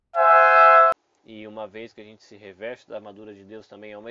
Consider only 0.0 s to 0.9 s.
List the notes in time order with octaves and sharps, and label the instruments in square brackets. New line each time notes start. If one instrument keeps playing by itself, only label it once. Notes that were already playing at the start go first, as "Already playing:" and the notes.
[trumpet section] C5 E5 F#5 G#5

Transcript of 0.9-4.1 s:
e uma vez que a gente se reveste da armadura de Deus também é uma